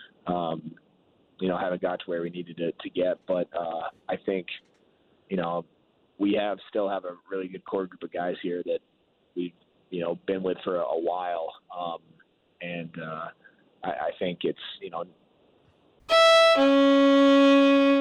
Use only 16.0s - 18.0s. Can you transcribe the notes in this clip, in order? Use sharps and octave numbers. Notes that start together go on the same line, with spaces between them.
E5
C#4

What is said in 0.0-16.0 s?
um, you know haven't got to where we needed to, to get. But uh, I think you know we have still have a really good core group of guys here that we've you know been with for a, while, um, and uh, I, I think it's you know